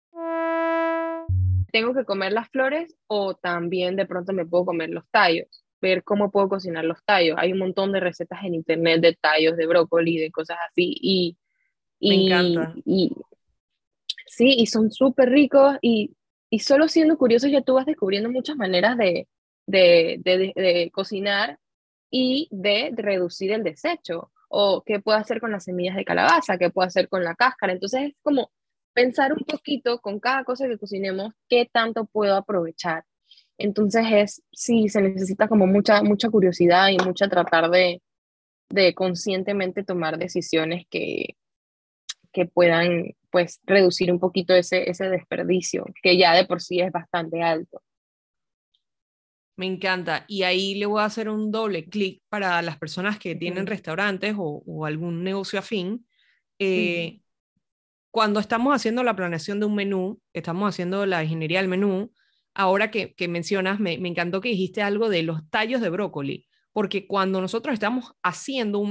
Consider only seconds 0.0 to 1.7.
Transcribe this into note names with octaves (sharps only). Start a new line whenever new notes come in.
E4
F#2